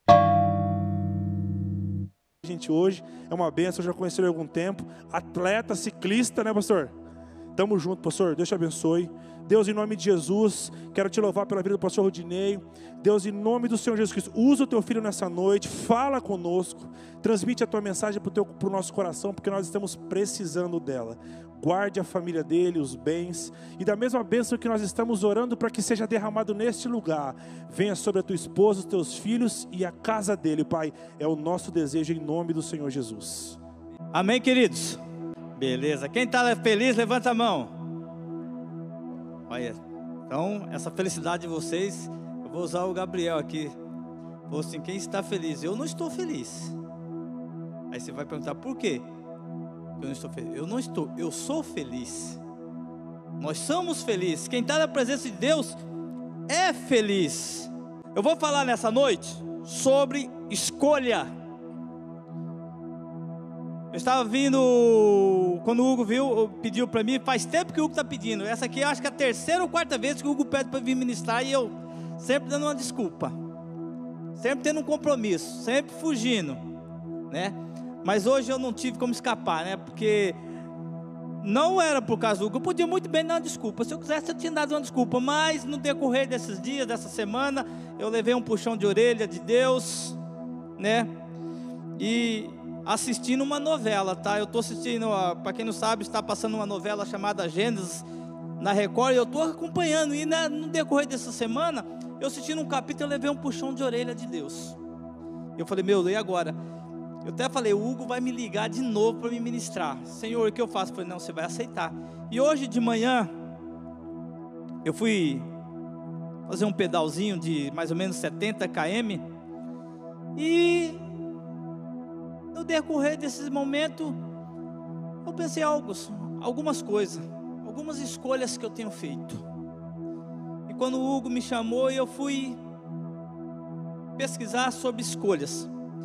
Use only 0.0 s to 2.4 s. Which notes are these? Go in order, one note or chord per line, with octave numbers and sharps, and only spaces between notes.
G2 D#3 E3 D5 F5 C#6